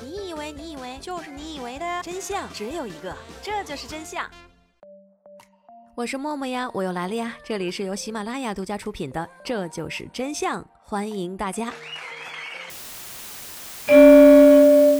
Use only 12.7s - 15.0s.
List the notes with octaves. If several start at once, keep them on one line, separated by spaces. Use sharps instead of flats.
C#4 D5